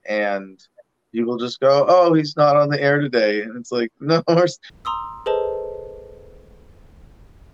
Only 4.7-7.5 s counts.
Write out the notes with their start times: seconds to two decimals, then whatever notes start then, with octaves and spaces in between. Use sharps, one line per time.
4.85 A#5 C6 D#6 E6
5.26 G#4 A4 B4 C5 D#5 A5